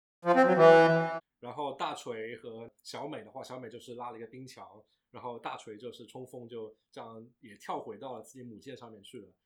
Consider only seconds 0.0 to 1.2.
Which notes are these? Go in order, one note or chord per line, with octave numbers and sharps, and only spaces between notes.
F3
C4
F#3
E3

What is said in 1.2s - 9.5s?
然后大锤和小美的话，小美就是拉了一个冰墙，然后大锤就是冲锋，就这样也跳回到了自己母舰上面去了。